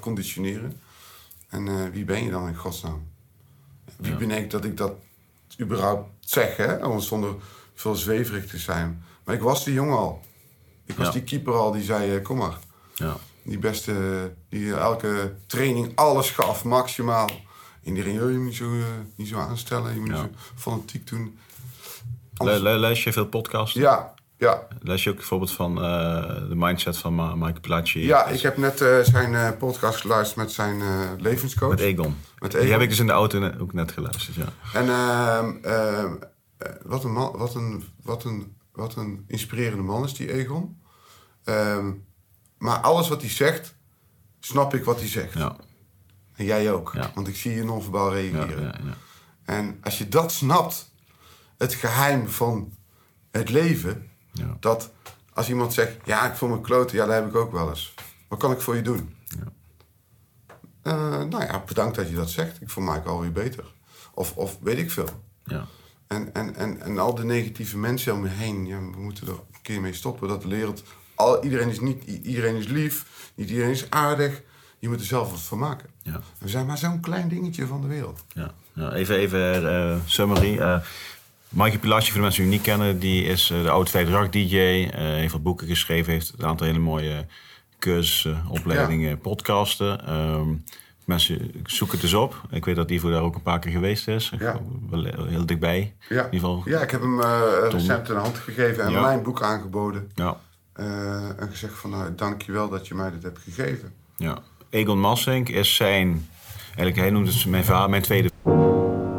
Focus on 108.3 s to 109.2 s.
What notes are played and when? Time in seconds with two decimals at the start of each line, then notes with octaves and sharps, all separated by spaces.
108.45 G#1 F#2 D#3 A#3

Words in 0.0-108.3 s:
conditioneren. En eh, wie ben je dan in godsnaam? Wie Ja. ben ik dat ik dat überhaupt zeg, hè? Zonder veel zweverig te zijn. Maar ik was die jongen al. Ik was Ja. die keeper al die zei, kom maar. Ja. Die beste, die elke training alles gaf, maximaal. Iedereen, "Oh, je moet niet zo, eh, niet zo aanstellen, je moet Ja. niet zo fanatiek doen. Le- le- lees je veel podcasts? Ja, ja. Lees je ook bijvoorbeeld van eh, de mindset van Ma- Mike Placci? Ja, ik heb net eh, zijn podcast geluisterd met zijn levenscoach. Met Egon. Met Die Egon. heb ik dus in de auto ook net geluisterd, ja. En ehm, ehm, eh, wat, een man, wat, een, wat, een, wat een inspirerende man is die Egon. Ehm, maar alles wat hij zegt, snap ik wat hij zegt. Ja, En jij ook, Ja. want ik zie je non-verbaal reageren. ja, ja. En als je dat snapt, het geheim van het leven, dat als iemand zegt, ja, ik voel me kloten, ja, dat heb ik ook wel eens. Wat kan ik voor je doen? Ja. Eh, nou ja, bedankt dat je dat zegt. Ik voel me eigenlijk alweer beter. Of, of weet ik veel. ja. En, en, en, en al de negatieve mensen om me heen, ja, we moeten er een keer mee stoppen. Dat wereld, al, iedereen is niet, iedereen is lief, niet iedereen is aardig. Je moet er zelf wat van maken. ja. We zijn maar zo'n klein dingetje van de wereld. Ja, ja even, even eh, summary. Eh Mikey Pilasci, voor de mensen die hem niet kennen, die is eh, de oud Vijfdracht DJ. eh heeft wat boeken geschreven, heeft een aantal hele mooie cursussen, opleidingen, podcasten. Ehm, mensen zoeken het dus op. Ik weet dat Ivo daar ook een paar keer geweest is. Ja. Heel dichtbij. Ja, In ieder geval. ja ik heb hem recent een hand gegeven en Ja. mijn boek aangeboden. Ja. En gezegd van, nou, dank je wel dat je mij dit hebt gegeven. Ja. Egon Massink is zijn. Eigenlijk, hij noemt het mijn, vader, mijn tweede